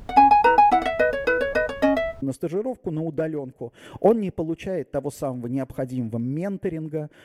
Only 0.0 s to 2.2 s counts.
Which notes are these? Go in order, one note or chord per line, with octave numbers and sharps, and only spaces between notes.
F#5
C#4 G#5
G#5
E4 B4 A#5
G#5
E4 F#5
F#5
E5
B4 D#5
C#5
E4 B4
C#5
B4 D#5
C#5
C#4 D#5
E5